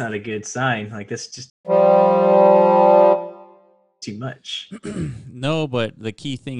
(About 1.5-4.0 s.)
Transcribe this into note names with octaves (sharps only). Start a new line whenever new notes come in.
F3 G3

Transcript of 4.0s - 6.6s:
too much. No, but the key thing